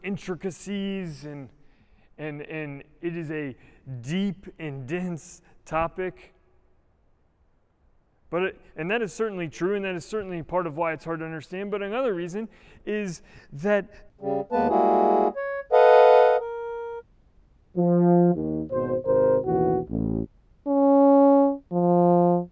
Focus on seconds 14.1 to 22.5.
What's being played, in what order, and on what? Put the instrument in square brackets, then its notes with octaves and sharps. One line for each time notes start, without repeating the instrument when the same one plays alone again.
[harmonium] C#3 G3
D#2 G#3 A#3 B3 B4 A5
G3 G#3 A#3 E4 F#4 G#4
C#5
A4 B4 D#5 F5 F#5
A#4
[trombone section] F3
D#2
G#1 B2 C5
G#1 C3 A#4 C5
A1 D#2 B2 E3 F#4
A1
[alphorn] C#4
F3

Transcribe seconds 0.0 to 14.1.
intricacies and and, and it is a deep and dense topic. But it, and that is certainly true, and that is certainly part of why it's hard to understand. But another reason is that